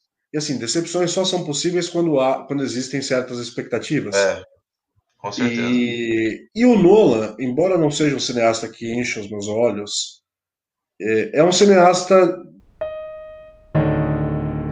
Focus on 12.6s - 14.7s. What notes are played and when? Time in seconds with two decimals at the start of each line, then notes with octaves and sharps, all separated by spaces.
12.81 D#5
13.75 D1 D3 D#3 D4 C#5 D#5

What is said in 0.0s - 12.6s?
E assim, decepções só são possíveis quando, há, quando existem certas expectativas. É, com. E, e o Nolan, embora não seja um cineasta que enche os meus olhos, é um cineasta